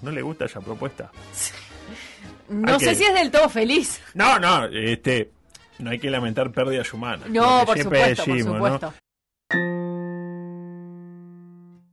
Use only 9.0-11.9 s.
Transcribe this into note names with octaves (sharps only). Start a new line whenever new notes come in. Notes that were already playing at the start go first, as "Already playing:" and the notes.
F3 A6 A#6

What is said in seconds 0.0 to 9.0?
¿No le gusta esa propuesta? No Hay sé que- si es del todo feliz. No, no, este. No hay que lamentar pérdidas humanas. No, por supuesto, por decimos, supuesto. ¿no?